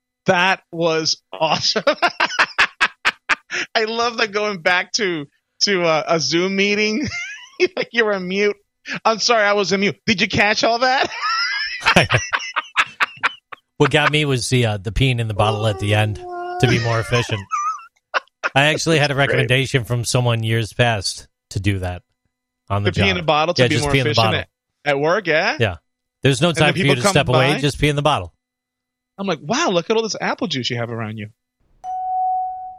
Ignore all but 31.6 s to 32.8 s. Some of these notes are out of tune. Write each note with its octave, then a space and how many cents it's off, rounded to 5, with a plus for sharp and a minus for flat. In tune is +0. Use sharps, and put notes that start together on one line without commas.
F#5 +10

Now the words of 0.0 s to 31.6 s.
That was awesome. I love that going back to to uh, a Zoom meeting. like you were a mute. I'm sorry, I was a mute. Did you catch all that? What got me was the uh, the peeing in the bottle at the end to be more efficient. I actually had a recommendation from someone years past to do that on the to pee in job. a bottle to yeah, be just more pee in the efficient bottle. at, at work. Yeah. Yeah, there's no time for you people to come step away. Just pee in the bottle. I'm like, wow, look at all this apple juice you have around you.